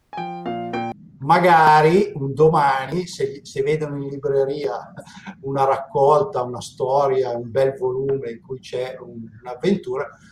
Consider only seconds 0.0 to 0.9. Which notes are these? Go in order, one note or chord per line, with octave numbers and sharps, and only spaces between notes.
G#5
F3 G5
A#2 F5
A#2 G5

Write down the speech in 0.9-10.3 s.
magari un domani se, se, vedono in libreria una raccolta, una storia, un bel volume in cui c'è un, un'avventura,